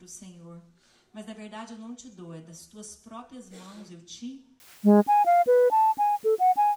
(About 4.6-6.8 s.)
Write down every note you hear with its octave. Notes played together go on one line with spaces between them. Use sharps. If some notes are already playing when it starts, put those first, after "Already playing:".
G#3
G#5
F5
B4
A5
G#5
A4
F#5
G#5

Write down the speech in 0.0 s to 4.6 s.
o Senhor. Mas na verdade eu não te dou, é das tuas próprias mãos eu te